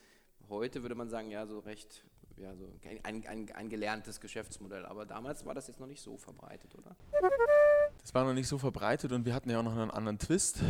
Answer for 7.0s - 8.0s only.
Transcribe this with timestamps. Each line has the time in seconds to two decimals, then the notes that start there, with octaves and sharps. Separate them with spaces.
7.13 D5
7.22 F#4
7.30 C#5
7.38 A#4
7.47 D5